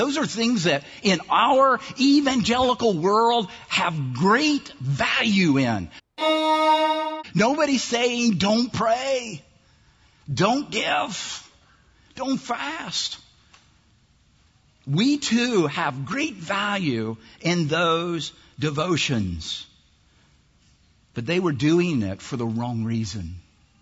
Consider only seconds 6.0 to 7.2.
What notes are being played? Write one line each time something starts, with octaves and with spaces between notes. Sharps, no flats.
D#4 A#5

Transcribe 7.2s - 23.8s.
Nobody's saying don't pray, don't give, don't fast. We too have great value in those devotions. But they were doing it for the wrong reason.